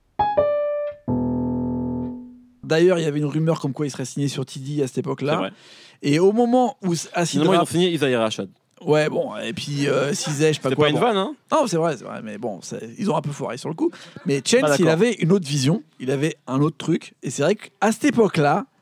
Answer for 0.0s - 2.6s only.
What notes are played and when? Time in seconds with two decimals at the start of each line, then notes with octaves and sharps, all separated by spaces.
0.19 G#5
0.37 D5
1.08 E1